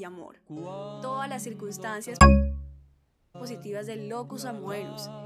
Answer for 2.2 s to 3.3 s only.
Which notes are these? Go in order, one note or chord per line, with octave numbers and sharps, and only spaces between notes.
C#2 C#5 D#7